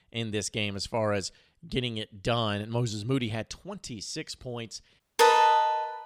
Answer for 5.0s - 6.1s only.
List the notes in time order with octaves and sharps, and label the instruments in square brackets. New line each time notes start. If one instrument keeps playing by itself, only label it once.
[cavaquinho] A#4 B4 D#5 A5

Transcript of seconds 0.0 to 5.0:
in this game as far as getting it done. And Moses Moody had 26 points,